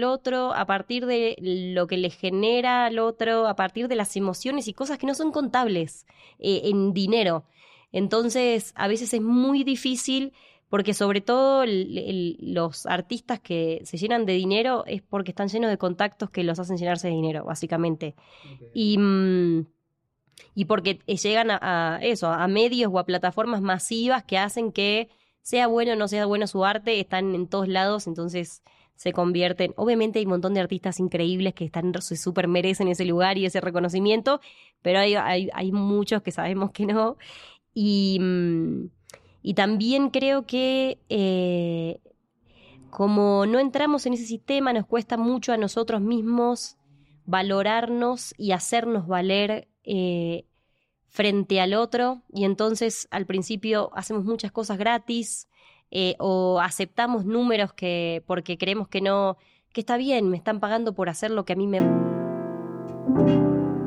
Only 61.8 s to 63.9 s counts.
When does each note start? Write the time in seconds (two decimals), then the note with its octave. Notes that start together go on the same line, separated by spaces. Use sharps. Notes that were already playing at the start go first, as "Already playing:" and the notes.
Already playing: C3 F3 A#3 C4 E4
63.06 C4
63.15 E2 C3 G3 D4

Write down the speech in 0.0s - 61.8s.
otro, a partir de lo que le genera al otro, a partir de las emociones y cosas que no son contables eh, en dinero. Entonces, a veces es muy difícil porque sobre todo el- el- los artistas que se llenan de dinero es porque están llenos de contactos que los hacen llenarse de dinero, básicamente. Y, mm, y porque eh, llegan a, a eso, a medios o a plataformas masivas que hacen que sea bueno o no sea bueno su arte, están en todos lados, entonces se convierten. Obviamente hay un montón de artistas increíbles que están se súper merecen ese lugar y ese reconocimiento, pero hay, hay, hay muchos que sabemos que no. Y, mm, y también creo que eh, como no entramos en ese sistema, nos cuesta mucho a nosotros mismos valorarnos y hacernos valer eh, frente al otro. Y entonces al principio hacemos muchas cosas gratis eh, o aceptamos números que porque creemos que no, que está bien, me están pagando por hacer lo que a mí me